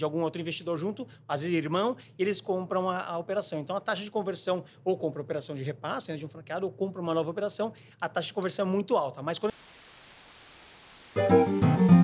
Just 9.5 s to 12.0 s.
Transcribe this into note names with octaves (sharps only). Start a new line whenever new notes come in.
G#4 B4 D5 F5 G5
C4 E4 A#4 G5 G#5
G3 D4
B2 D#3 A3 B3 C4
F#3 A4 A#4
F3 C4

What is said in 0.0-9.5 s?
algum outro investidor junto, às vezes irmão, eles compram a, a operação. Então a taxa de conversão, ou compra a operação de repasse né, de um franqueado, ou compra uma nova operação, a taxa de conversão é muito alta. Mas quando